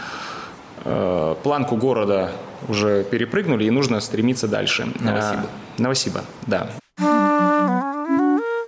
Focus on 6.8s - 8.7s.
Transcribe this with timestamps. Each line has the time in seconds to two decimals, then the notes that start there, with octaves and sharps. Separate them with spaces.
6.98 F#3 D4
7.10 A#3
7.19 G3
7.39 F#3
7.58 F#3
7.68 B3
7.81 C#4
7.93 D4
8.05 C#4 E4
8.18 D4 F#4
8.38 A#4